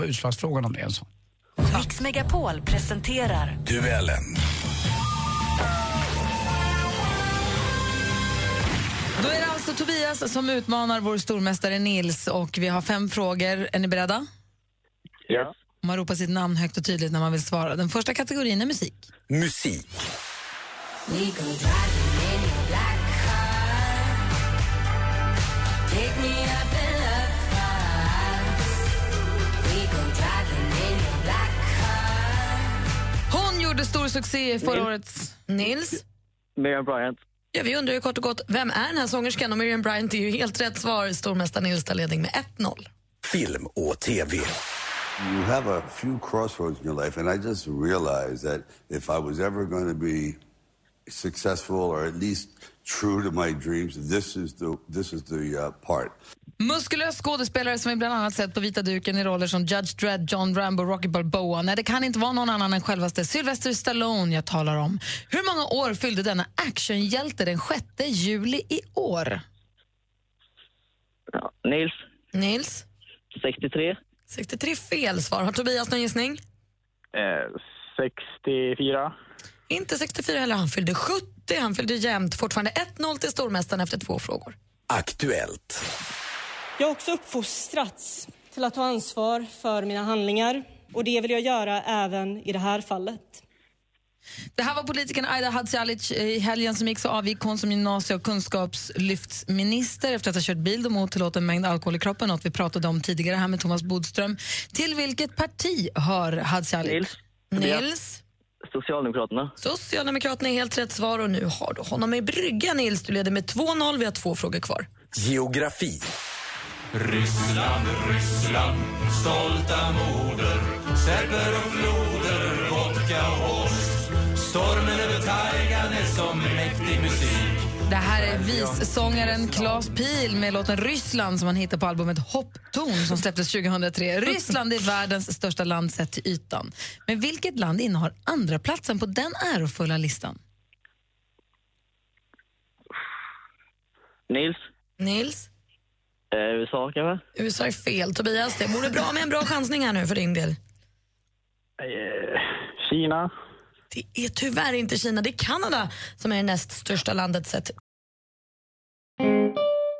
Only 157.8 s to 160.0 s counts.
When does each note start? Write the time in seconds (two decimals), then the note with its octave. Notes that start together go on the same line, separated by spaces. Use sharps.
159.20 G#3 C4
159.57 D5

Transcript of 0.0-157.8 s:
utslagsfrågan om det är en sån. Mix Megapol presenterar Duellen. Det alltså Tobias som utmanar vår stormästare Nils och vi har fem frågor. Är ni beredda? Ja. Man ropar sitt namn högt och tydligt när man vill svara. Den första kategorin är musik. Musik. Hon gjorde stor succé förra Nils. årets... Nils? Miriam Bryant. Ja, vi undrar ju kort och gott, vem är den här sångerskan? Och Miriam Bryant är ju helt rätt svar. Stormästaren Nils tar ledning med 1-0. Film och TV. You have a few crossroads in your life, and I just realized that if I was ever going to be successful or at least true to my dreams, this is the this is the uh, part. Muskulös skådespelare som vi bland annat sett på vita duken i roller som Judge Dredd, John Rambo, Rocky Balboa. Nej, det kan inte vara någon annan än självaste Sylvester Stallone jag talar om. Hur många år fyllde denna actionhjälte den 6 juli i år? Nils, Nils? 63. 63 fel svar. Har Tobias någon gissning? Eh, 64. Inte 64 heller. Han fyllde 70. Han fyllde jämnt. Fortfarande 1-0 till stormästaren efter två frågor. Aktuellt. Jag har också uppfostrats till att ta ansvar för mina handlingar och det vill jag göra även i det här fallet. Det här var politikern Aida Hadzialic. I helgen som gick så avgick hon som gymnasie och kunskapslyftsminister efter att ha kört bil och otillåten en mängd alkohol i kroppen, något vi pratade om tidigare här med Thomas Bodström. Till vilket parti hör Hadzialic? Nils. Nils? Socialdemokraterna. Socialdemokraterna är helt rätt svar och nu har du honom i brygga Nils. Du leder med 2-0. Vi har två frågor kvar. Geografi. Ryssland, Ryssland, stolta moder Serber och floder, vodka och horst Stormen över taigan är som mäktig musik Det här är vissångaren Claes Pil med låten Ryssland som han hittade på albumet Hoppton som släpptes 2003. Ryssland är världens största land sett till ytan. Men vilket land innehar andra platsen på den ärofulla listan? Nils. Nils? Eh, USA kanske? USA är fel. Tobias, det vore bra med en bra chansning här nu för din del. Eh, Kina. Det är tyvärr inte Kina, det är Kanada som är det näst största landet sett